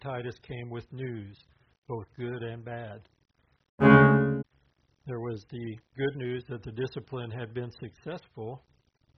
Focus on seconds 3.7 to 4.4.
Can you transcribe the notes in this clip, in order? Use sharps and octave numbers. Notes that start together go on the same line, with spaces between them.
D2 C#3 G#3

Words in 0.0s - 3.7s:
Titus came with news, both good and bad.